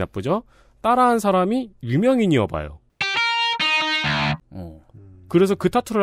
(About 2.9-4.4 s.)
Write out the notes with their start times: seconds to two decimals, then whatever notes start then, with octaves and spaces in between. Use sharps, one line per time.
3.02 G4
3.17 A#4
3.60 D#4
3.81 D#4
4.04 D2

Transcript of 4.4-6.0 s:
어, 그래서 그 타투를